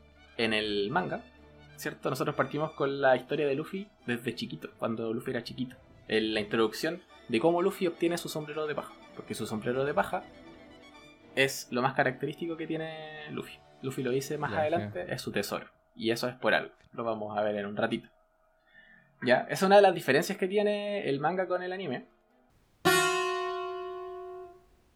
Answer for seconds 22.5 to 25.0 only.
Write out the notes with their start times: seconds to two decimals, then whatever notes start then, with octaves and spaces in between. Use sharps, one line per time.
22.85 F4 F#4